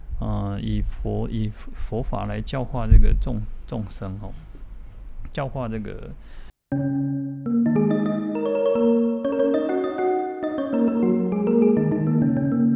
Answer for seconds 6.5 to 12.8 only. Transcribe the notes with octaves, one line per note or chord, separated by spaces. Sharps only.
C#3 C#4
A#3
D#3 D#4
G#3 G#4
D#4 D#5
D#4 D#5
A#4
C#5
A#4
C#5
A#3 A#4
C#4 C#5
A#4
C#4 C#5
D#4 D#5
F#4 F#5
D#4 D#5
F#4 F#5
D#4 D#5
C#4 C#5
A#3 A#4
A#3 A#4
F#3 F#4
G#3 G#4
A#3 A#4
G#3 G#4
D#3 D#4
D#3 D#4
A#3
C#3 C#4
C#3 C#4
A#3